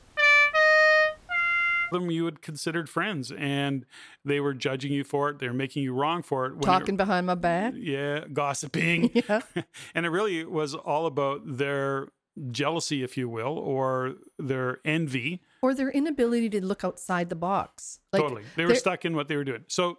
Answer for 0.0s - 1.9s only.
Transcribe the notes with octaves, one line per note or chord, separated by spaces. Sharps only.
D5
D#5
F5